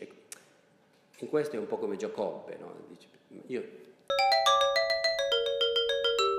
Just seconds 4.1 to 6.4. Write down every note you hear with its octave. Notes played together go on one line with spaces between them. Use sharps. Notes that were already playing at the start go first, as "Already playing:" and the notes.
Already playing: C#5 E6
G5
E5
C#5 D6
C#5
E5
E5
E5
C#5
A#4
C#5
A#4
A#4
C#5
A#4
G4 E6